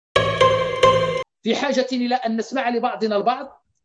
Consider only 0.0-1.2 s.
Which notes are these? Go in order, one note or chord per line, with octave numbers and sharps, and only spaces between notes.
C#5
C5
C5